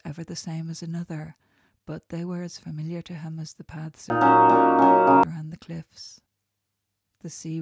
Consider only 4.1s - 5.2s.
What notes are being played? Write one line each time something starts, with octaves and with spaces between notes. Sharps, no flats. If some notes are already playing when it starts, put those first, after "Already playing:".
Already playing: A#2 D#4
F#3 C#4
A#2
F#3 C#4
C#3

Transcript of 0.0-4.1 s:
ever the same as another, but they were as familiar to him as the paths